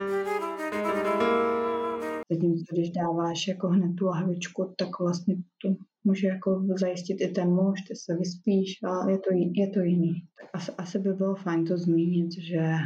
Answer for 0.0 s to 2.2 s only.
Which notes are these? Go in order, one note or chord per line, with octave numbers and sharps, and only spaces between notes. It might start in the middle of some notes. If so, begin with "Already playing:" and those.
Already playing: G3
G4
G#4
E4
D#4
G#3 D#4
E4
G3
D#4
G#3 E4
A#3
D#4